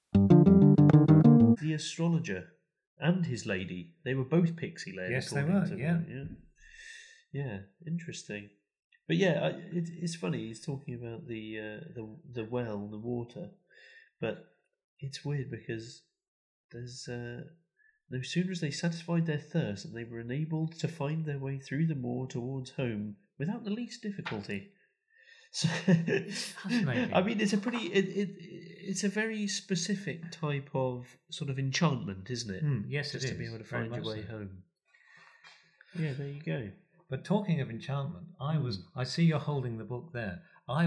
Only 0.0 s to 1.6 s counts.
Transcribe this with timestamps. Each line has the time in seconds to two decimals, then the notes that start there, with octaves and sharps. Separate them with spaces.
0.15 G2
0.30 D3 F3
0.46 F2 G3
0.62 D3
0.78 G2 D3
0.93 D3 D#3
1.08 G2 D#3
1.24 D3 A#3
1.40 A2